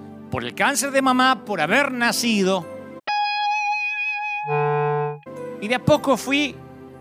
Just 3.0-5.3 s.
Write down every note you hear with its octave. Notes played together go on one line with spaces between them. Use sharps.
G#5
D3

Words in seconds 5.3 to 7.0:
Y de a poco fui